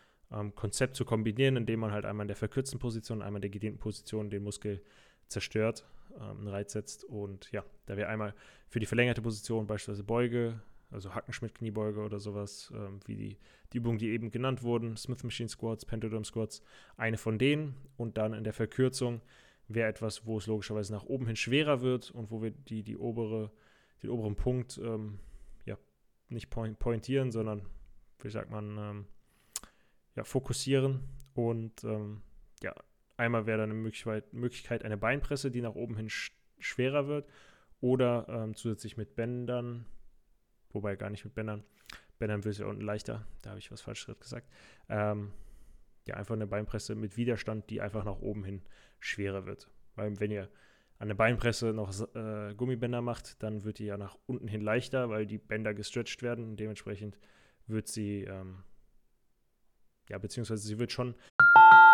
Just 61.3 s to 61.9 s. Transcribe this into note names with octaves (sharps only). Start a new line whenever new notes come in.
F6
A5
F6